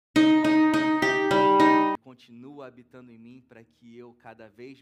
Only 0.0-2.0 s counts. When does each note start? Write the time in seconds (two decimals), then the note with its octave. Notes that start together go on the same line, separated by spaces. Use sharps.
0.16 D#4
0.44 D#4
0.74 D#4
1.02 G4
1.31 G3
1.60 D#4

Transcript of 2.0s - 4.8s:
continua habitando em mim para que eu, cada vez